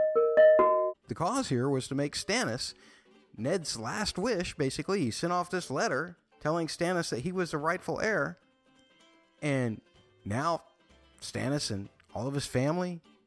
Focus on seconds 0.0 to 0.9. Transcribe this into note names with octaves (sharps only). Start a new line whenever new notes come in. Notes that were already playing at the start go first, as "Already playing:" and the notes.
Already playing: D#5
A#4
D#5
F#4